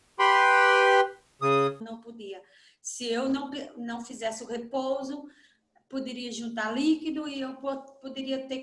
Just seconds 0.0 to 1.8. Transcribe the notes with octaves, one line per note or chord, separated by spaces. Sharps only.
G4 B4 G5 B5 C6
C#3 D#6